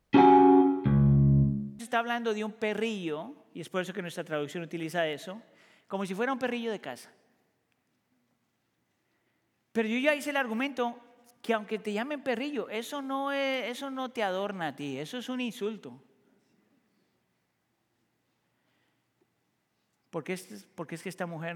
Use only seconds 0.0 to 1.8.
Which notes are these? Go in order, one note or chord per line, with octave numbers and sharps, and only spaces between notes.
C#4 F#4 G4 D5 F#5 G#5
C#2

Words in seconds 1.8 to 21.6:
está hablando de un perrillo, y es por eso que nuestra traducción utiliza eso, como si fuera un perrillo de casa. Pero yo ya hice el argumento que aunque te llamen perrillo, eso no, eso no te adorna a ti, eso es un insulto. Porque es, porque es que esta mujer